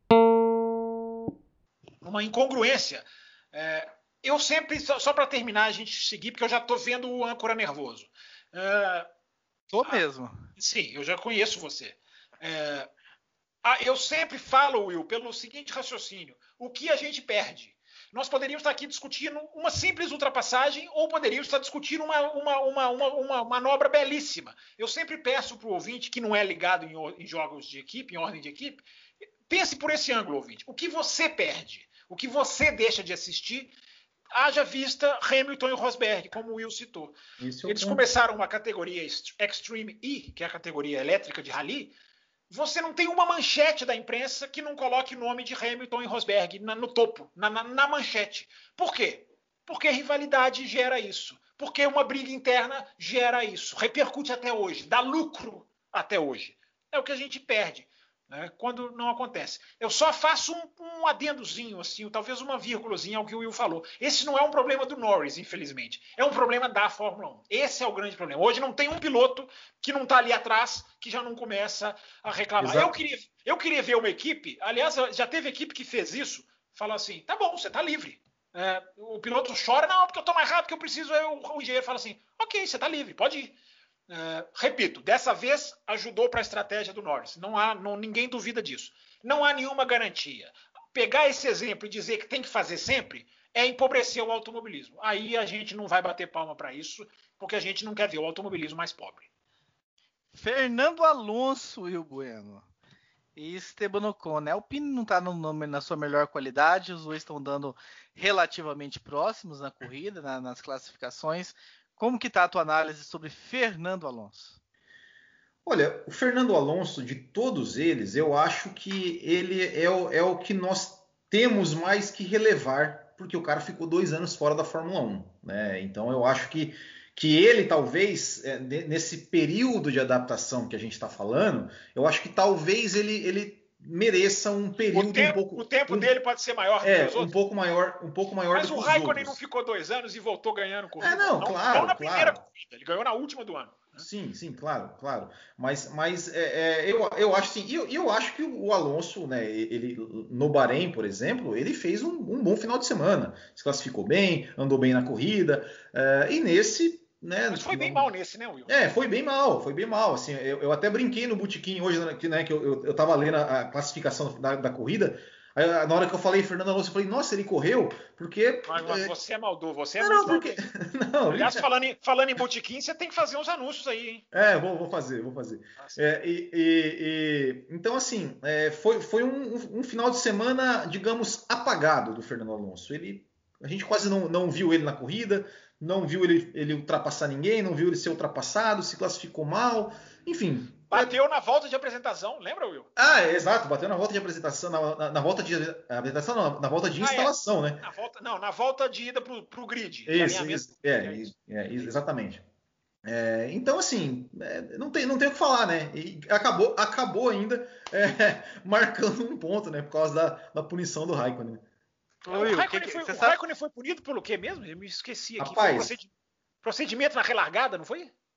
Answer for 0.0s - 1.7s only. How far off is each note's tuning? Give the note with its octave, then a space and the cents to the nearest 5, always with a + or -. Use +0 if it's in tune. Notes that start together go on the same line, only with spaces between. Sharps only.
A#3 -45